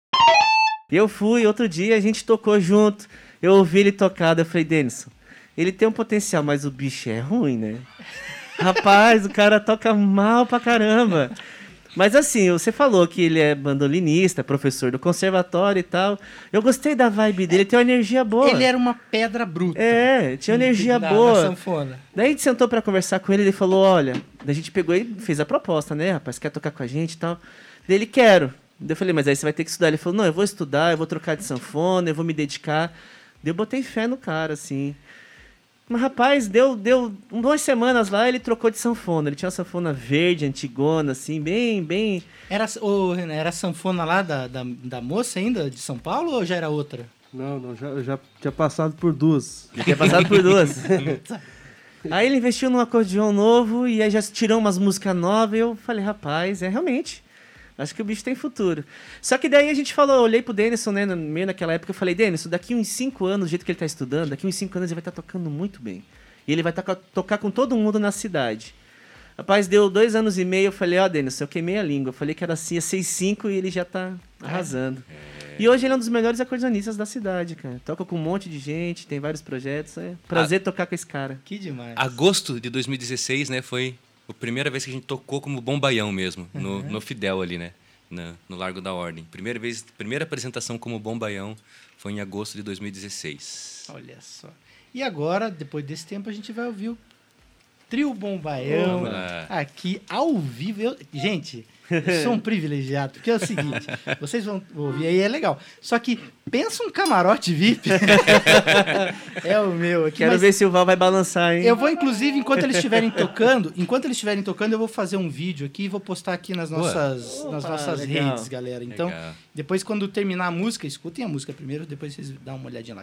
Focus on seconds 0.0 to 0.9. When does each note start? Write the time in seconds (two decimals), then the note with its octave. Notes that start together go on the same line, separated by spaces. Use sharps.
0.14 C6
0.21 A#5
0.27 E5
0.34 G#5
0.41 A5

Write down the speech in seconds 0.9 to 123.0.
Eu fui, outro dia a gente tocou junto. Eu ouvi ele tocar, eu falei, Denison, ele tem um potencial, mas o bicho é ruim, né? Rapaz, o cara toca mal pra caramba. Mas assim, você falou que ele é bandolinista, professor do conservatório e tal. Eu gostei da vibe dele, tem uma energia boa. Ele era uma pedra bruta. É, tinha uma energia na, boa. Na sanfona. Daí a gente sentou pra conversar com ele, ele falou, olha, a gente pegou e fez a proposta, né, rapaz, quer tocar com a gente e tal. Daí ele, quero. Daí eu falei, mas aí você vai ter que estudar. Ele falou, não, eu vou estudar, eu vou trocar de sanfona, eu vou me dedicar. Daí eu botei fé no cara, assim. Mas, rapaz, deu, deu duas semanas lá, ele trocou de sanfona. Ele tinha uma sanfona verde, antigona, assim, bem, bem... Era, ô, Renan, era a sanfona lá da, da, da moça ainda, de São Paulo, ou já era outra? Não, não, já, eu já tinha passado por duas. Já tinha passado por duas. aí ele investiu num acordeão novo e aí já tirou umas músicas novas e eu falei, rapaz, é realmente. Acho que o bicho tem futuro. Só que daí a gente falou, eu olhei pro Denison, né, no meio daquela época, eu falei, Denison, daqui uns 5 anos, do jeito que ele tá estudando, daqui uns 5 anos ele vai estar tá tocando muito bem. E ele vai tá, tocar com todo mundo na cidade. Rapaz, deu dois anos e meio, eu falei, ó, oh, Denison, eu queimei a língua. Eu falei que era assim, ia 6,5 e ele já tá arrasando. É. E hoje ele é um dos melhores acordeonistas da cidade, cara. Toca com um monte de gente, tem vários projetos. É prazer a... tocar com esse cara. Que demais. Agosto de 2016, né, foi a primeira vez que a gente tocou como bombaião mesmo, no, uhum. no Fidel ali, né? Na, no Largo da Ordem. Primeira vez, primeira apresentação como bombaião foi em agosto de 2016. Olha só. E agora, depois desse tempo, a gente vai ouvir o Trio Bombaião aqui ao vivo. Eu, gente, eu sou um privilegiado, porque é o seguinte, vocês vão ouvir aí, é legal. Só que pensa um camarote VIP. é o meu aqui. Quero ver se o Val vai balançar, hein? Eu vou, inclusive, enquanto eles estiverem tocando, enquanto eles estiverem tocando, eu vou fazer um vídeo aqui e vou postar aqui nas nossas, Opa, nas nossas redes, galera. Então, legal. depois, quando terminar a música, escutem a música primeiro, depois vocês dão uma olhadinha lá.